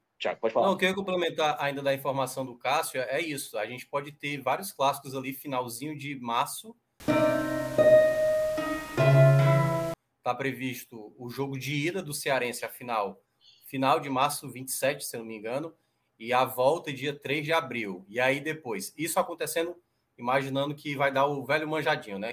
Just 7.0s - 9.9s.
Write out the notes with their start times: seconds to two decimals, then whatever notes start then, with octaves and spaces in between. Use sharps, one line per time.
7.08 C3 D#4 D5
7.78 D#5
8.57 D#4
8.97 C#3 F4 E5
9.39 E3 E4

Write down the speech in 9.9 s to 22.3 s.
Está previsto o jogo de ida do Cearense, a final. Final de março 27, se eu não me engano. E a volta dia 3 de abril. E aí depois. Isso acontecendo, imaginando que vai dar o velho manjadinho, né?